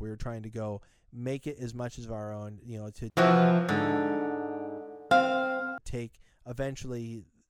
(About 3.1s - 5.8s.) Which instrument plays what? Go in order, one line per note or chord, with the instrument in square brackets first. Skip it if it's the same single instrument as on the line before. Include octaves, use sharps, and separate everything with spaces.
[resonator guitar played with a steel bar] C3 E3 F#4 [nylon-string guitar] F3
[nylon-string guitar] G#2 [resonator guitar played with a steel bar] D3
[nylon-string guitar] C4 [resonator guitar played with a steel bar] F5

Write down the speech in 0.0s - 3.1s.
We're trying to go make it as much as of our own, you know, to